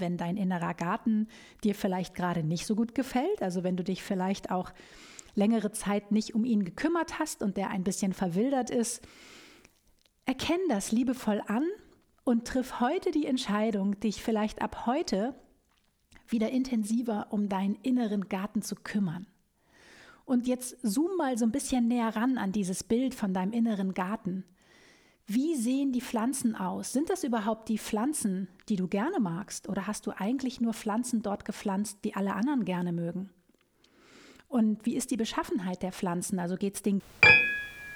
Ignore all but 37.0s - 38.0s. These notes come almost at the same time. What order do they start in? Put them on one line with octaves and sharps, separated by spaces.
D7 G#6 D#7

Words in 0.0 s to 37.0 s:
wenn dein innerer Garten dir vielleicht gerade nicht so gut gefällt. Also wenn du dich vielleicht auch längere Zeit nicht um ihn gekümmert hast und der ein bisschen verwildert ist. Erkenn das liebevoll an und triff heute die Entscheidung, dich vielleicht ab heute wieder intensiver um deinen inneren Garten zu kümmern. Und jetzt zoom mal so ein bisschen näher ran an dieses Bild von deinem inneren Garten. Wie sehen die Pflanzen aus? Sind das überhaupt die Pflanzen, die du gerne magst? Oder hast du eigentlich nur Pflanzen dort gepflanzt, die alle anderen gerne mögen? Und wie ist die Beschaffenheit der Pflanzen? Also geht es denen